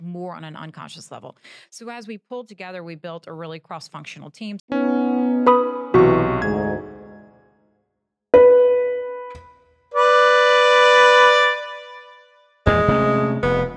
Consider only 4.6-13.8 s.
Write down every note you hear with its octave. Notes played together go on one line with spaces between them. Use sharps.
B3 C#4 D#4
B4 B5 D#6
B1 C3 E3 F#4 C#6
D2 G#2 G#3 G#6
B4
B4 D5
E2 A#2 E3 G#3
C3 A3 C#4
F1 B3